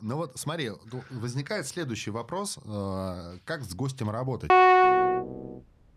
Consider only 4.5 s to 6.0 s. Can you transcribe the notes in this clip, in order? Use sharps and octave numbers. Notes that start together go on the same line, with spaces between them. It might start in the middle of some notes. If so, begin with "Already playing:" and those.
Already playing: F#4
C2 B2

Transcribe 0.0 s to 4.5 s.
Ну вот смотри, возникает следующий вопрос. Э, как с гостем работать?